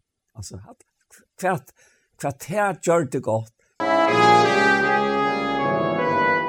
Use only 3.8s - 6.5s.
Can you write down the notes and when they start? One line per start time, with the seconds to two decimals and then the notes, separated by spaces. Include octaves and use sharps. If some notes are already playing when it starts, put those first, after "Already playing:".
Already playing: G#2 C#4 E4
4.06 A#1 A#2 G3 G#4
4.44 C#2 C#3 G#3 G4
4.83 C#2 C#3 G#3 C#4 G#4
5.22 C#2 C#3 G3 A#3 C#4
5.59 G#1 G#2 E3 G3 B3 C#5
5.98 G1 G2 E3 A#3 B4